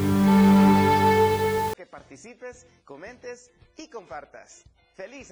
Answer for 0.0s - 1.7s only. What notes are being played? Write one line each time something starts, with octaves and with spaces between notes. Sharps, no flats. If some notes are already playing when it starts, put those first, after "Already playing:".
Already playing: G2 D3 G3
A4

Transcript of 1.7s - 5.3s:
que participes, comentes y compartas. ¡Feliz